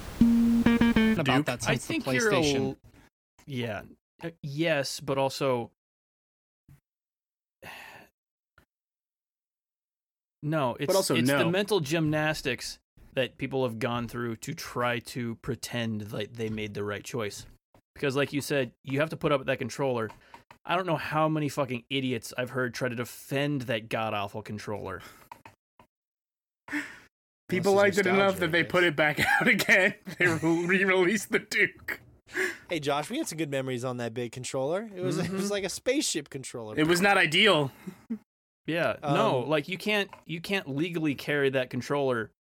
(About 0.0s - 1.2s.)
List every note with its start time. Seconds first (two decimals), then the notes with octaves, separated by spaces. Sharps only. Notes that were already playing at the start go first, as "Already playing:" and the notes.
0.21 A#3
0.66 A#3
0.81 A#3
0.96 A3